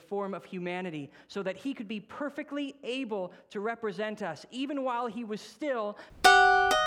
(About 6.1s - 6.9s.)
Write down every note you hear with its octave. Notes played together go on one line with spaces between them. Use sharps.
G4 F#5
D#5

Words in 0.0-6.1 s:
form of humanity, so that he could be perfectly able to represent us, even while he was still